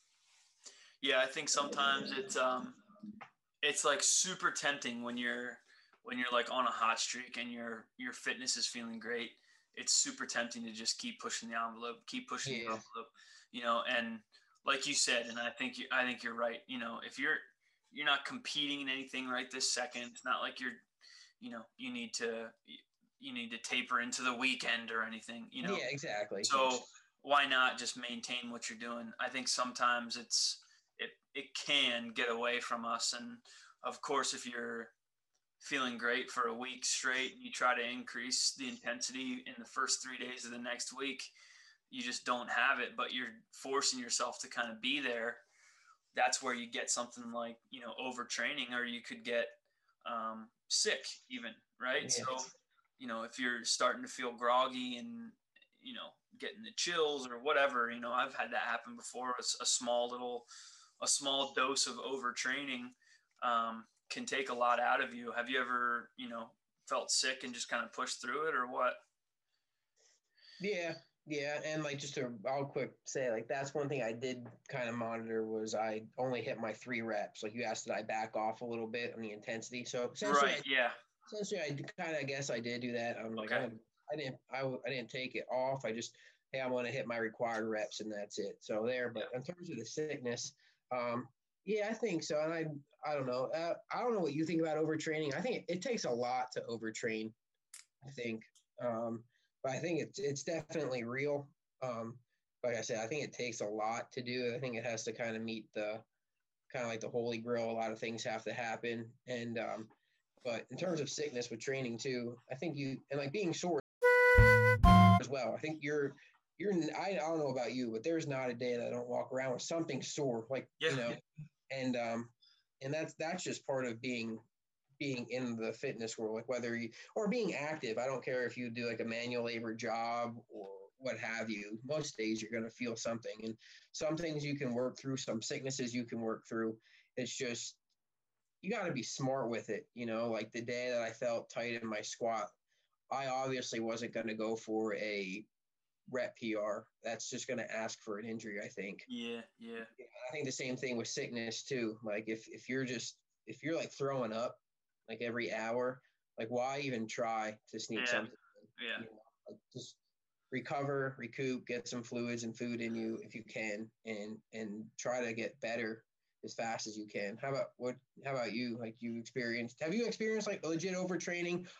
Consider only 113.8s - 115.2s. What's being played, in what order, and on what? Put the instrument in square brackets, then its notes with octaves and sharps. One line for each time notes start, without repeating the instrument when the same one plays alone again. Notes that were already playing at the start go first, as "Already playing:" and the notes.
[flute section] B4
[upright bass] A2
[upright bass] G#2 F#3 [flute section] F5 C6